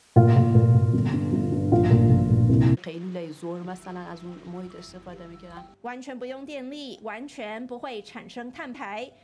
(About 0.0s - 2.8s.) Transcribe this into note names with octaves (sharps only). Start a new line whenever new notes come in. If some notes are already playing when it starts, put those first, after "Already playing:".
A#2 F4
A#2
A#2
A#2
G1
G2
G1
G2
A#1 F4
A#2
A#2
A#2
C2